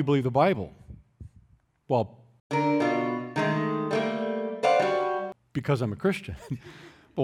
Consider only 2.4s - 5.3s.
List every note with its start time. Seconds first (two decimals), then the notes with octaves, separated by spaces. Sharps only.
2.51 D3 A#4
2.80 B2 F4
3.36 D#3 G#3 A3
3.91 G3 A3 A#3
4.63 B4 C5 D5 F5 F#5
4.79 G3 F#4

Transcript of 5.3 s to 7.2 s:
because I'm a Christian. but